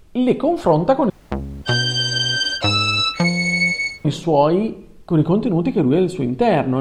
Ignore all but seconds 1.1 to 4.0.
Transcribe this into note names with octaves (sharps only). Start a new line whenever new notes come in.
C#2
B2 G6
G#2 E6
F3 C#7